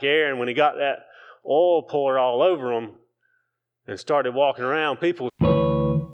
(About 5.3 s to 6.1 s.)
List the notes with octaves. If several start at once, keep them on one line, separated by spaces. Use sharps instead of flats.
D2 E3 B4 C#5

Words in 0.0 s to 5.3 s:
Aaron, when he got that oil poured all over him and started walking around, people